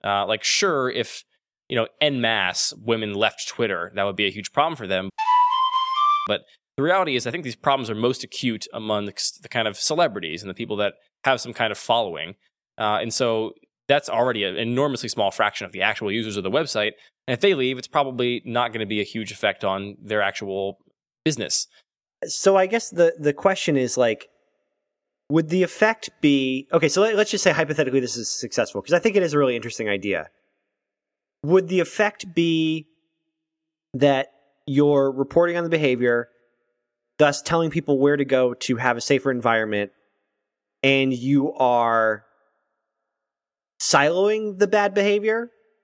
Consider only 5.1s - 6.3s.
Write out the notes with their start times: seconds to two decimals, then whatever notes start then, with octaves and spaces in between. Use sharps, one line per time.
5.18 A5
5.26 B5
5.49 C6
5.72 C6
5.96 D6